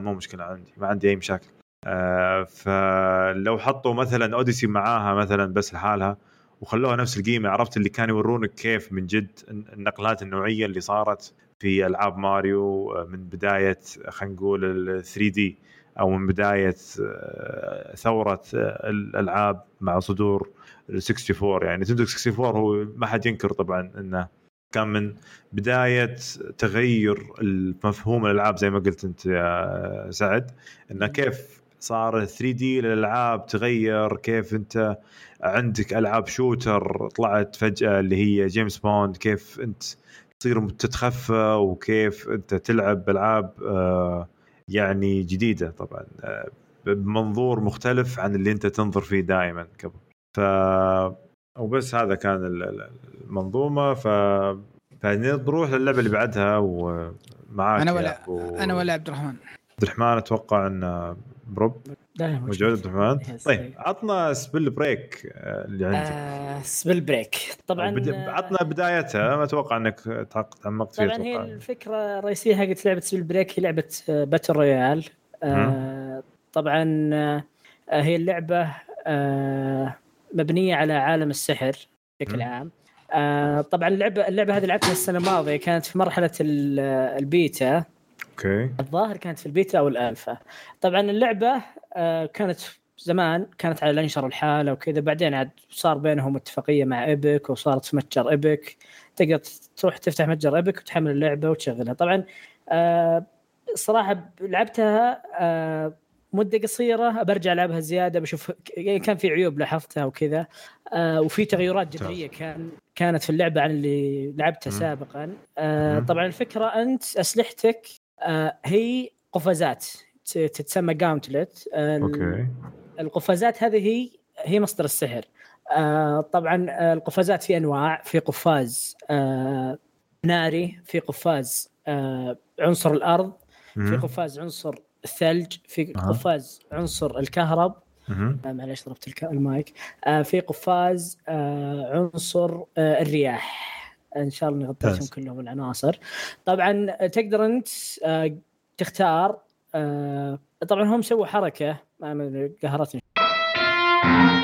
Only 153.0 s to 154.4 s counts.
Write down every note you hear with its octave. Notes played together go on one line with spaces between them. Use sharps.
E5
F4
F2
A#4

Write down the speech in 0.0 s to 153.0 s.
مو مشكلة عندي ما عندي أي مشاكل. آه، فلو حطوا مثلا Odyssey معاها مثلا بس لحالها وخلوها نفس القيمة عرفت اللي كانوا يورونك كيف من جد النقلات النوعية اللي صارت في ألعاب ماريو آه، من بداية خلينا نقول ال 3 دي أو من بداية ثورة الألعاب مع صدور ال 64 يعني نتندو 64 هو ما حد ينكر طبعا إنه كان من بداية تغير مفهوم الألعاب زي ما قلت أنت يا سعد انه كيف صار 3 دي للألعاب تغير كيف أنت عندك ألعاب شوتر طلعت فجأة اللي هي جيمس بوند كيف أنت تصير تتخفى وكيف أنت تلعب ألعاب آه، يعني جديدة طبعا آه، بمنظور مختلف عن اللي أنت تنظر فيه دائما قبل. ف وبس هذا كان المنظومة ف فنروح للعبة اللي بعدها ومعاك أنا ولا و... أنا ولا عبد الرحمن. عبد الرحمن أتوقع إن برب. موجود عبد الرحمن؟ طيب عطنا Spellbreak آه، اللي عندك. آه Spellbreak. طبعا بد... عطنا بدايتها. ما أتوقع إنك تعمقت فيها طبعا هي الفكرة الرئيسية حقت لعبة Spellbreak هي لعبة battle royale آه طبعا آه هي اللعبة آه مبنية على عالم السحر بشكل عام. آه طبعا اللعبه اللعبة هذه لعبتها السنة الماضية كانت في مرحلة البيتا. Okay. الظاهر كانت في البيتا أو الألفا. طبعا اللعبة آه كانت زمان كانت على اللانشر لحاله وكذا. بعدين عاد صار بينهم اتفاقية مع Epic وصارت في متجر Epic. تقدر تروح تفتح متجر Epic وتحمل اللعبة وتشغلها. طبعا آه صراحة لعبتها آه مدة قصيرة برجع ألعبها زيادة بشوف يعني كان في عيوب لاحظتها وكذا. آه وفي تغيرات جذرية كان كانت في اللعبة عن اللي لعبتها سابقا. آه طبعا الفكرة أنت أسلحتك آه هي قفازات تتسمى gauntlet okay. القفازات هذه هي هي مصدر السحر. آه طبعا القفازات في أنواع في قفاز آه ناري في قفاز آه عنصر الأرض في. قفاز عنصر الثلج في. قفاز عنصر الكهرب. آه معليش ضربت المايك آه في قفاز آه عنصر آه الرياح إن شاء الله ممتاز. كلهم العناصر طبعا تقدر أنت آه تختار آه طبعا هم سووا حركة قهرتني